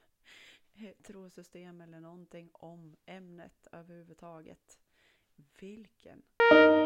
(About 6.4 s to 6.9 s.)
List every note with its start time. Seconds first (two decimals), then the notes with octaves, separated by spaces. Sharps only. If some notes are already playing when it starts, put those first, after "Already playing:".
Already playing: A#4
6.51 D#4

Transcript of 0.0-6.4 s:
trosystem eller någonting om ämnet överhuvudtaget. Vilken